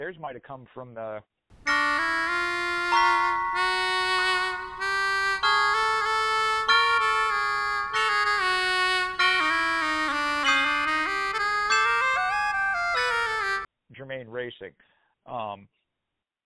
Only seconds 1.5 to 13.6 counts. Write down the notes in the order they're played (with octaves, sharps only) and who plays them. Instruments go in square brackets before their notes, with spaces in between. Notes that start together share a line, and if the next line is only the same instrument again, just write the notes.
[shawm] D4 [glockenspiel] C#6 F6 A#6 C#7
[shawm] E4
F4
[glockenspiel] A#5 C#6 F#6 B6
[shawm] F#4
[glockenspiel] C6 D#6 F#6
[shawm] G4
[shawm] G#4 [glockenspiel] A5 C#6 F6
[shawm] A4
G#4
A4
[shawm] A#4 [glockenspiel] C#6 F6 A6 D7
[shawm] A4
G#4
[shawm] A4 [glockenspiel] C#6 F#6 A#6 C#7 F7
[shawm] G#4
G#4
F#4
[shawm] F#4 [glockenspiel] C#6 F6 A#6 D7 G7
[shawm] D#4
E4
D#4
C#4
D4
[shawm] C#4 [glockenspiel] D#6 G6 C7 D#7 F#7
[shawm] D4
D#4
G4
A4
G#4
[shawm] A4 [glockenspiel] D6 G6 C7 E7
[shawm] A#4
C5
F#5
G#5
G5
F5
[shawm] B4 [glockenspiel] E6 A6 C#7
[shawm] A#4
A4
G4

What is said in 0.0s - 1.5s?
Theirs might have come from the